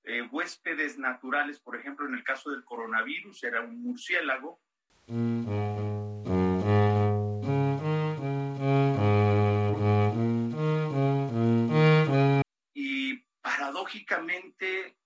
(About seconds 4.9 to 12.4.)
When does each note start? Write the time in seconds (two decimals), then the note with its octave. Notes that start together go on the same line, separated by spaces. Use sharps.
5.10 A#2
5.48 G#2
6.26 F#2
6.65 G#2
7.44 C#3
7.83 D#3
8.21 C#3
8.61 C#3
8.99 G#2
9.77 G#2
10.16 A#2
10.56 D#3
10.94 C#3
11.33 A#2
11.72 D#3
12.11 C#3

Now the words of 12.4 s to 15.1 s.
y paradójicamente